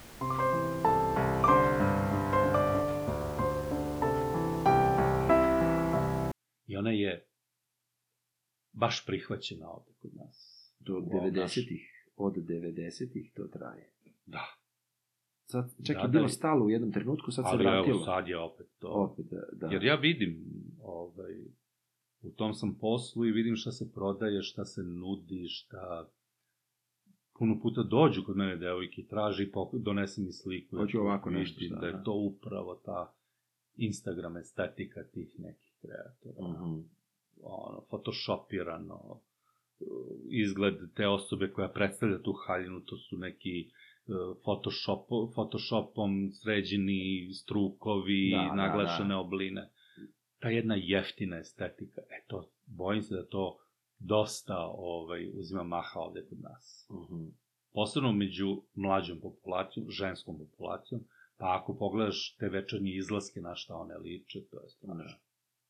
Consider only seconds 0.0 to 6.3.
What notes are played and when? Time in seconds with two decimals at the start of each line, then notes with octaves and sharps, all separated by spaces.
0.21 C3 C6
0.30 D6
0.39 C5 C6
0.53 E3
0.85 C2 A4 A5
1.16 C2
1.44 D6
1.48 D3 C5 C6
1.80 G2
2.11 G2
2.33 C5 C6
2.44 D3
2.54 D5 D6
2.75 D3
3.07 D2
3.38 D2 C5 C6
3.71 D3
4.02 C3 A4 A5
4.34 E3
4.66 C2 G4 G5
4.98 C2
5.29 C3 E4 E5
5.61 E3
5.93 C2 E4 E5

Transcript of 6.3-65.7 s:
I ona je baš prihvaćena ovde kod nas. Do U ovom 90-ih, od 90-ih to traje. Da. Sad, čak Da, je da, bilo i- stalo u jednom trenutku, sad se Ali vratilo. evo, sad je opet to. Opet, da. da. Jer ja vidim, ovaj, u tom sam poslu i vidim šta se prodaje, šta se nudi, šta... Puno puta dođu kod mene devojke i traži i pok- donese mi sliku. Hoću ovako nešto, šta, da je da. to upravo ta Instagram estetika tih nekih kreatora. Mhm. Ono, photoshopirano, izgled te osobe koja predstavlja tu haljinu, to su neki e, Photoshop, Photoshopom sređeni strukovi, Da, da, naglašene da. obline. Ta jedna jeftina estetika, e to, bojim se da to dosta ovaj, uzima maha ovde kod nas. Mhm. Posebno među mlađom populacijom, ženskom populacijom, pa ako pogledaš te večernje izlaske na šta one liče, to je strašno.